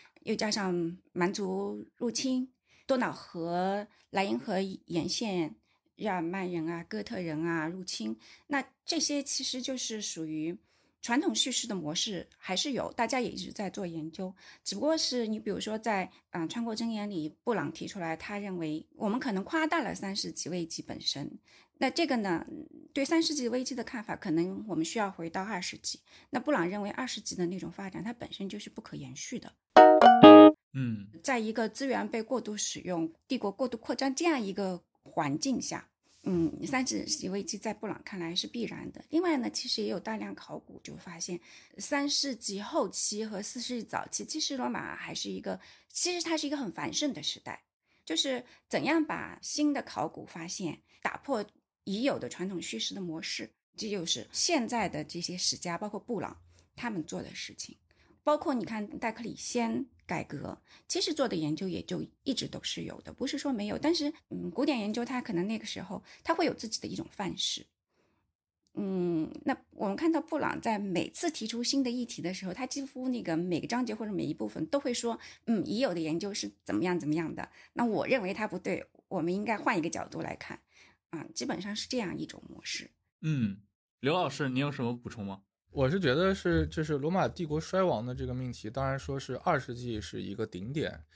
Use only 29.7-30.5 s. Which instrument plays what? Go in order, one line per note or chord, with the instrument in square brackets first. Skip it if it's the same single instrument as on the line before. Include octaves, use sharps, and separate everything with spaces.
[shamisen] D#4 F#4 A#4
A#3 D5 F#5
[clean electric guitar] D#4 G#4